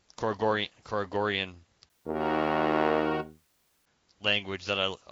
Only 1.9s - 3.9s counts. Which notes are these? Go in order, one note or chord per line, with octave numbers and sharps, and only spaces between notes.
D#2 D#3 F#4 A#4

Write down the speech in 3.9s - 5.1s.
language that I